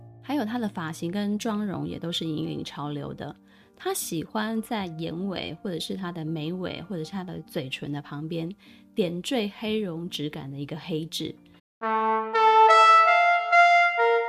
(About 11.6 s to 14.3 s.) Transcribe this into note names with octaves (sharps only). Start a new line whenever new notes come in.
A3
A4
E5
F5
F5
A#4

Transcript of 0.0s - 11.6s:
还有她的发型跟妆容也都是引领潮流的。她喜欢在眼尾或者是她的眉尾或者是她的嘴唇的旁边点缀黑绒质感的一个黑痣。